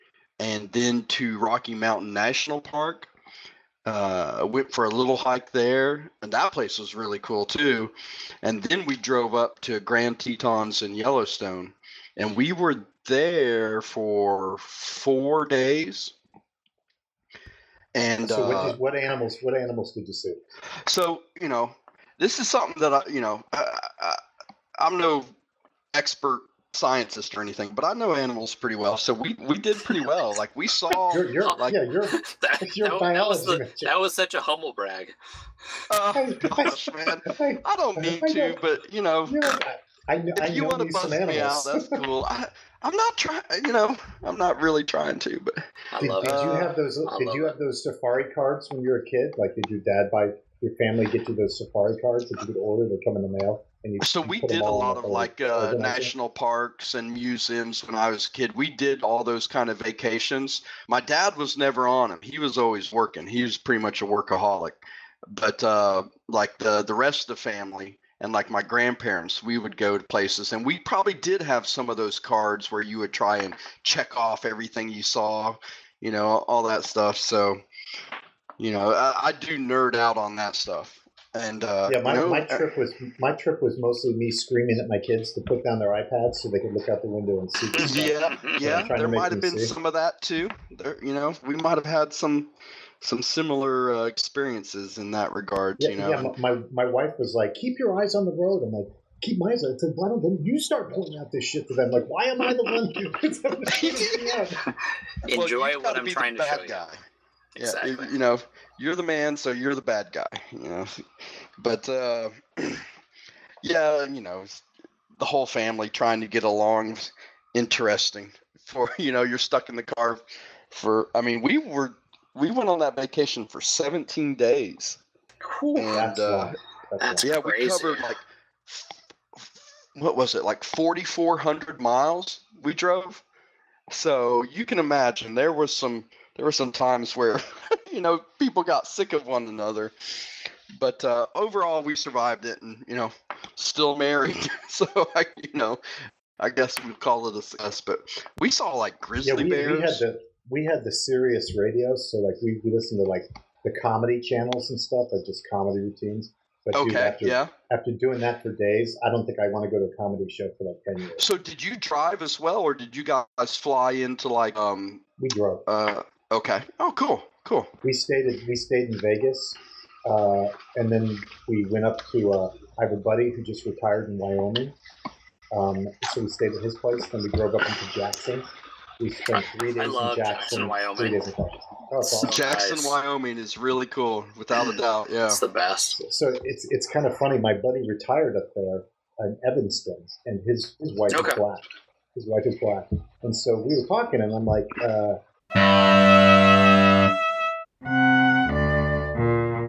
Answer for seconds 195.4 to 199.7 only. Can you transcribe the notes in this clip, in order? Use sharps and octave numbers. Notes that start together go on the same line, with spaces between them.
G2 E5
C3 F#5
D2 D5
A#2